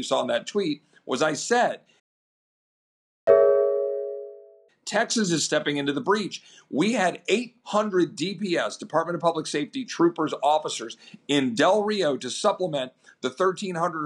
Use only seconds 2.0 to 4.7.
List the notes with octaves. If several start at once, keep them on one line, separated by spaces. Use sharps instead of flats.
G#4 A#4 C#5 E5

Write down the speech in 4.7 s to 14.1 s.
Texas is stepping into the breach. We had 800 DPS, Department of Public Safety troopers, officers in Del Rio to supplement the 1,300